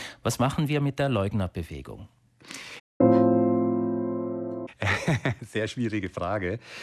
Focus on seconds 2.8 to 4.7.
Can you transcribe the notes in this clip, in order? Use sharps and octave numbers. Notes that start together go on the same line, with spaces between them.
A2 F3 C4 F4 C5